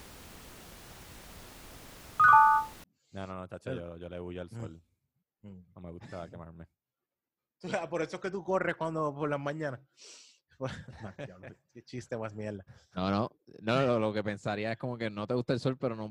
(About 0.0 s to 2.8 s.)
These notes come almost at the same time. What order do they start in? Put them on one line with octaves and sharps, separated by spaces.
D#6 F#6 D6 A5